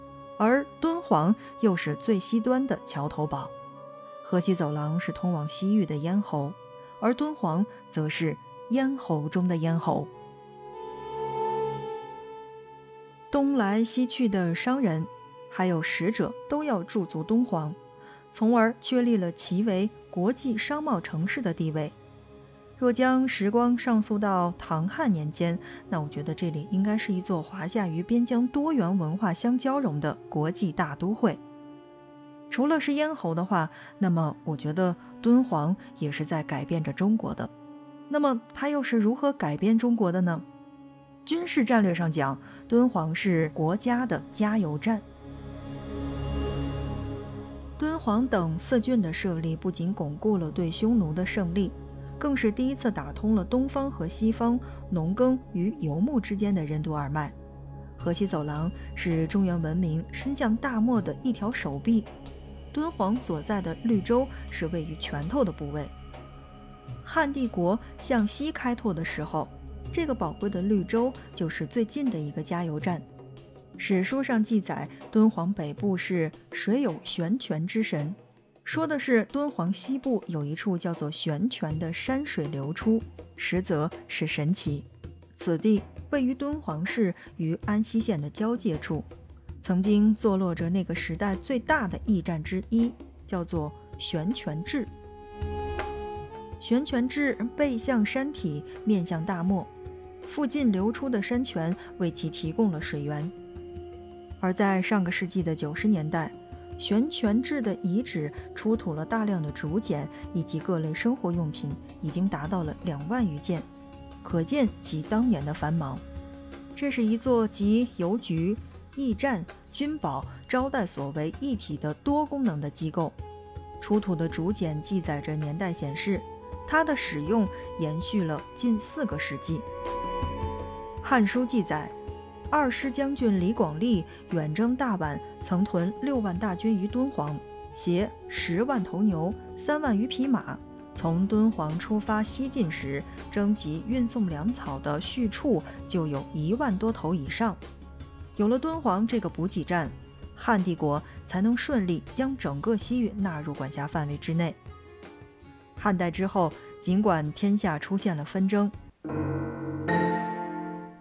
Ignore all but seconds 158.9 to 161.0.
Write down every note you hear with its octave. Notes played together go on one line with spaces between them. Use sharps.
F#1 D#3
D#3 F3 A3 A5 A#6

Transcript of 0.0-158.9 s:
而敦煌又是最西端的桥头堡。河西走廊是通往西域的咽喉，而敦煌则是咽喉中的咽喉。东来西去的商人，还有使者，都要驻足敦煌，从而确立了其为国际商贸城市的地位。若将时光上溯到唐汉年间，那我觉得这里应该是一座华夏与边疆多元文化相交融的国际大都会。除了是咽喉的话，那么我觉得敦煌也是在改变着中国的。那么它又是如何改变中国的呢？军事战略上讲，敦煌是国家的加油站。敦煌等四郡的设立，不仅巩固了对匈奴的胜利，更是第一次打通了东方和西方农耕与游牧之间的任督二脉。河西走廊是中原文明伸向大漠的一条手臂。敦煌所在的绿洲是位于拳头的部位。汉帝国向西开拓的时候。这个宝贵的绿洲就是最近的一个加油站。史书上记载，敦煌北部是水有玄泉之神，说的是敦煌西部有一处叫做玄泉的山水流出，实则是神奇。此地位于敦煌市与安西县的交界处，曾经坐落着那个时代最大的驿站之一，叫做玄泉至。玄泉至背向山体，面向大漠。附近流出的山泉为其提供了水源，而在上个世纪的九十年代，玄泉制的遗址出土了大量的竹简以及各类生活用品，已经达到了两万余件，可见其当年的繁忙。这是一座集邮局、驿站、军宝、招待所为一体的多功能的机构。出土的竹简记载着年代显示，它的使用延续了近四个世纪。《汉书》记载，二师将军李广利远征大宛，曾屯六万大军于敦煌，携十万头牛、三万余匹马，从敦煌出发西进时，征集运送粮草的畜畜就有一万多头以上。有了敦煌这个补给站，汉帝国才能顺利将整个西域纳入管辖范围之内。汉代之后，尽管天下出现了纷争。